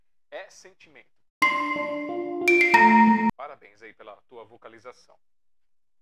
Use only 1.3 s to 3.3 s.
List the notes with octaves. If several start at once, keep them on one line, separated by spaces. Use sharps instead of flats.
D4 C6 C7
D4
F4
F4
D7
C7
A3 A#5 A#6
A3